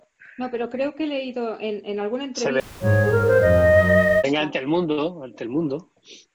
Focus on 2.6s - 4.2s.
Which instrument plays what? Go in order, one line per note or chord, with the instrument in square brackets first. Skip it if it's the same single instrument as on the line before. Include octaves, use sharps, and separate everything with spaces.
[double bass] G#2 [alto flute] C#5
[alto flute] G#4
[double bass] G#2 [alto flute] A#4
[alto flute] C5
[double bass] F2 [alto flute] D#5
[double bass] F#2